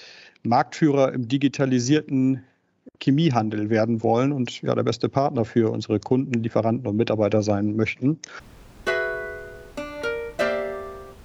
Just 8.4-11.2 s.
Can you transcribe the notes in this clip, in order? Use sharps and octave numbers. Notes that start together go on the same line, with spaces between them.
F#4 G#4 B4 E5
D4
A#4
A#3 G4 C5 D5 E5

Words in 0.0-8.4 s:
Marktführer im digitalisierten Chemiehandel werden wollen und ja der beste Partner für unsere Kunden, Lieferanten und Mitarbeiter sein möchten.